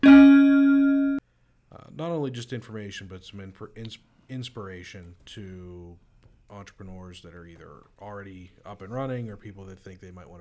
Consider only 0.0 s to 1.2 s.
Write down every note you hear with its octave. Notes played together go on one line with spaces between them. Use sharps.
C#4 D#5 F6